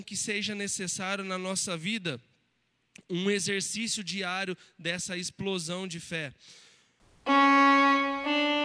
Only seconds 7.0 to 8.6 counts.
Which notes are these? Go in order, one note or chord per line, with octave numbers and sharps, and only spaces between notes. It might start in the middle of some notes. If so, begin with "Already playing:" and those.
C#4
D4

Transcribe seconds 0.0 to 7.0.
que seja necessário na nossa vida um exercício diário dessa explosão de fé.